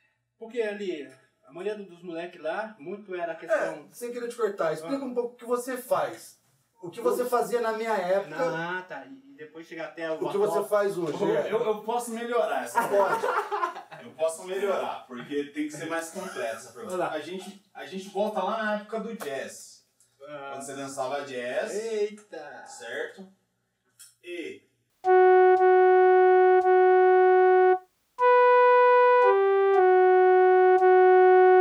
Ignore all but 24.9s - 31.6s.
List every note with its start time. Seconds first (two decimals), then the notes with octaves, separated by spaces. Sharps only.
25.06 F#4
25.58 F#4
26.63 F#4
28.20 B4
29.23 G4
29.75 F#4
30.80 F#4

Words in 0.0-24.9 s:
Porque ali, a maioria dos moleques lá, muito era a questão. É, sem querer te cortar, explica um pouco o que você faz. O que você fazia na minha época, Ah, tá. E e depois chegar até o. o que você faz hoje. Eu, é. eu, eu posso melhorar essa Pode. Eu posso melhorar, porque tem que ser mais completa essa pergunta. A gente, a gente volta lá na época do jazz. Ah, Quando você dançava jazz, Eita! certo? E,